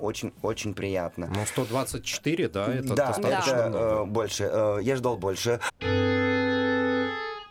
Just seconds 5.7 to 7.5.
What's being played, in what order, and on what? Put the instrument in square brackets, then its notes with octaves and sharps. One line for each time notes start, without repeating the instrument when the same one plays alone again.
[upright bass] G2 D#4 [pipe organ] C4 B4 [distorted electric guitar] G#4 [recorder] A4